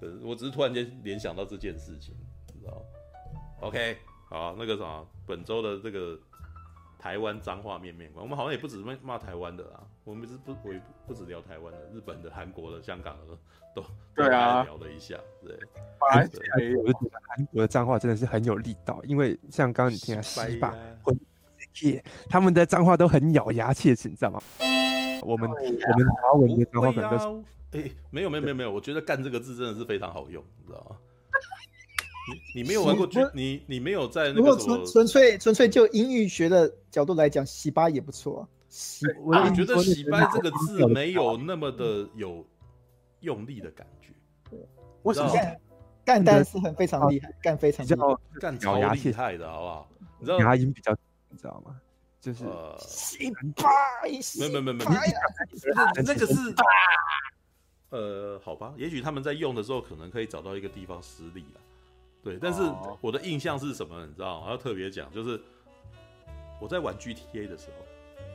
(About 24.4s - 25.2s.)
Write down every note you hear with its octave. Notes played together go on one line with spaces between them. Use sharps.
C4 E5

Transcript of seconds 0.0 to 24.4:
我只是突然间联想到这件事情。你知道 OK，好，那个什么，本周的这个台湾脏话面面观，我们好像也不止骂骂台湾的啦，我们是不我也不止聊台湾的，日本的、韩国的、香港的都对啊聊了一下，对。而且我觉得韩国的脏话真的是很有力道，因为像刚刚你听的西巴他们的脏话都很咬牙切齿，你知道吗？